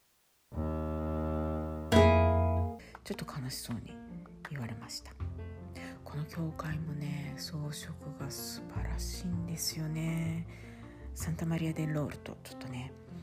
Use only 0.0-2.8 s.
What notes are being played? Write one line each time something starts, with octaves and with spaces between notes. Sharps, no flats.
D#2
F2 A#3 E4 G#4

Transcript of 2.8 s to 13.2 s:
ちょっと悲しそうに言われました。この教会もね装飾が素晴らしいんですよね。サンタマリア・デ・ロールとちょっとね